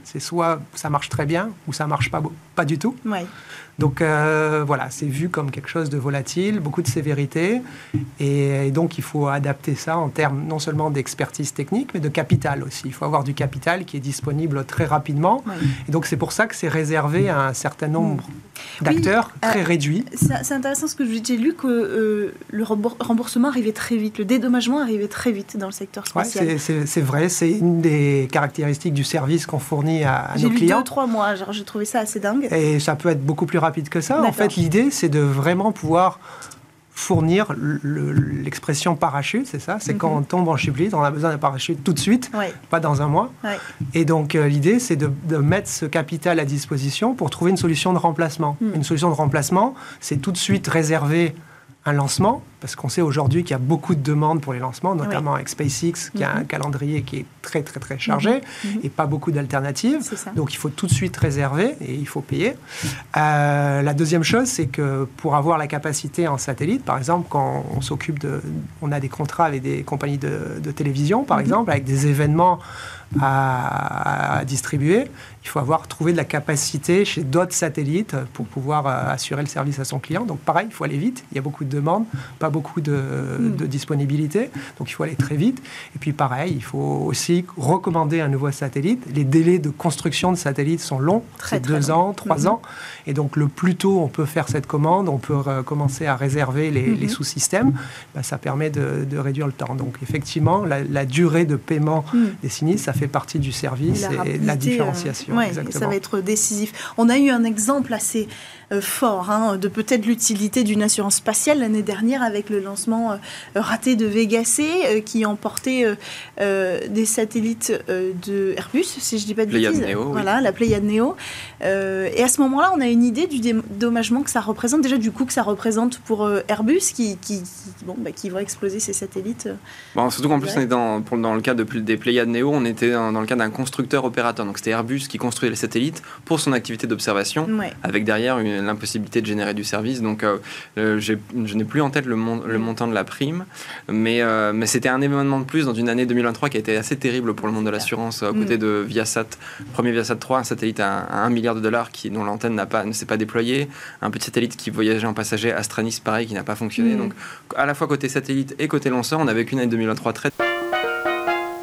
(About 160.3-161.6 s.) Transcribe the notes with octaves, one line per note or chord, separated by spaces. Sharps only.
F4 D5 F5
F4
D#5 F#5
A#4
F4 D#5 F#5
F4 F5 G#5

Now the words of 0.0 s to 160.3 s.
C'est soit ça marche très bien ou ça marche pas, pas du tout. Ouais. Donc euh, voilà, c'est vu comme quelque chose de volatile, beaucoup de sévérité, et, donc il faut adapter ça en termes non seulement d'expertise technique, mais de capital aussi. Il faut avoir du capital qui est disponible très rapidement, et donc c'est pour ça que c'est réservé à un certain nombre d'acteurs euh, très réduits. C'est intéressant ce que j'ai lu que euh, le remboursement arrivait très vite, le dédommagement arrivait très vite dans le secteur spatial. Ouais, c'est vrai, c'est une des caractéristiques du service qu'on fournit à, à nos clients. J'ai lu deux trois mois, j'ai trouvé ça assez dingue. Et ça peut être beaucoup plus rapide que ça. En fait, l'idée, c'est de vraiment pouvoir fournir l'expression parachute, c'est ça? C'est quand mhm. on tombe en chute on a besoin d'un parachute tout de suite, pas dans un mois. Et donc euh, l'idée, c'est de, mettre ce capital à disposition pour trouver une solution de remplacement. Hmm. Une solution de remplacement, c'est tout de suite réservé un lancement, parce qu'on sait aujourd'hui qu'il y a beaucoup de demandes pour les lancements, notamment avec SpaceX, qui a un mhm. calendrier qui est très très très chargé mhm. Mhm. et pas beaucoup d'alternatives. Donc il faut tout de suite réserver et il faut payer. Euh, la deuxième chose, c'est que pour avoir la capacité en satellite, par exemple, quand on s'occupe de, on a des contrats avec des compagnies de, de télévision, par exemple, avec des événements à, distribuer, il faut avoir trouvé de la capacité chez d'autres satellites pour pouvoir euh, assurer le service à son client. Donc pareil, il faut aller vite. Il y a beaucoup de demandes, pas beaucoup de, hmm. disponibilité. Donc il faut aller très vite. Et puis pareil, il faut aussi recommander un nouveau satellite. Les délais de construction de satellites sont longs, c'est deux ans, trois hmm. ans. Et donc le plus tôt on peut faire cette commande, on peut euh, commencer à réserver les, hmm. sous-systèmes, bah, ça permet de, réduire le temps. Donc effectivement, la, durée de paiement des sinistres, ça fait partie du service et, de la différenciation. Euh, ça va être décisif. On a eu un exemple assez fort hein, de peut-être l'utilité d'une assurance spatiale l'année dernière avec le lancement euh, raté de Vega C qui emportait des satellites de Airbus, si je dis pas de Pléiade Neo. Voilà, la Pléiade Neo. et à ce moment-là, on a une idée du dédommagement que ça représente, déjà du coût que ça représente pour Airbus qui, qui, bon, bah, qui va exploser ses satellites. Bon, surtout qu'en plus, on est dans, dans le cas de, des Pléiades Neo, on était dans, le cas d'un constructeur opérateur. Donc c'était Airbus qui construisait les satellites pour son activité d'observation, avec derrière l'impossibilité de générer du service. Donc euh, euh, je n'ai plus en tête le, le, montant de la prime, mais, euh, mais c'était un événement de plus dans une année 2023 qui a été assez terrible pour le monde de l'assurance, à côté mm. de Viasat, premier Viasat 3, un satellite à, 1 milliard de dollars qui, dont l'antenne pas, ne s'est pas déployée, un petit satellite qui voyageait en passager, Astranis pareil, qui n'a pas fonctionné. Mm. Donc à la fois côté satellite et côté lanceur, on a vécu une année 2023 très